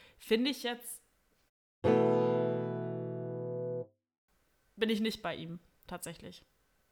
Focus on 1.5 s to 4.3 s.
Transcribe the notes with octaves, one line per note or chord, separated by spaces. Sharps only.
B2 E3 A3 B3